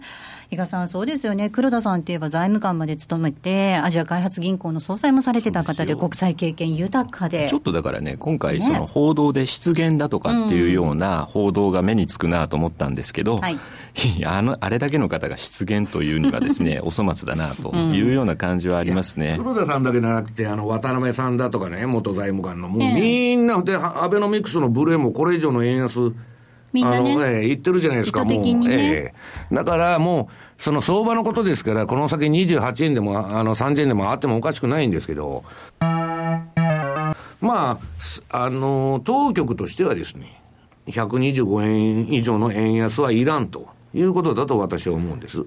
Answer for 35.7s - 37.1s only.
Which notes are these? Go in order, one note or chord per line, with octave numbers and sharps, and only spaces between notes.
E3
E3
D#3
C#3
D#3